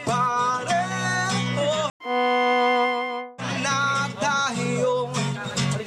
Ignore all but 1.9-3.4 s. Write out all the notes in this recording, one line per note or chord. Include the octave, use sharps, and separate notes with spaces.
B3 C6